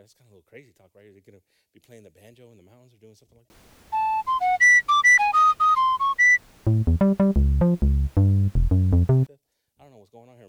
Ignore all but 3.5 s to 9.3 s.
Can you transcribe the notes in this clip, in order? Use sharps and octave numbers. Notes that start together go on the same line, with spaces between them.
A5
C6
F#5
B6
D6
B6
G#5
D#6
D#6
C6
C#6
B6
A2
E2
G3
G3
C#2
F3
C#2
G2
E1
F#2
F2
C3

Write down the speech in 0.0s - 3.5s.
That's kind of a little crazy talk, right? Are they going to be playing the banjo in the mountains or doing something like